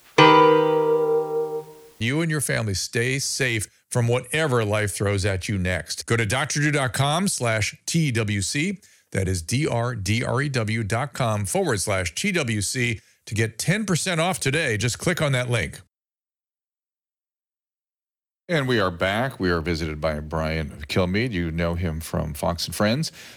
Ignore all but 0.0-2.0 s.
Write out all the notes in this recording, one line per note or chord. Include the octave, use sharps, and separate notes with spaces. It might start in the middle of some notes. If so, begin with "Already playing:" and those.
D#3 G4 A#4 B4